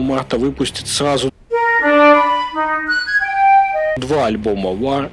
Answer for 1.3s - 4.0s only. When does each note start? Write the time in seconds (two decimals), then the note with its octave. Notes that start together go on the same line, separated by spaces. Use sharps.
1.51 A#4
1.80 D4
2.15 B5
2.53 D#4
2.88 F#6
3.06 G#6
3.21 G5
3.74 D#5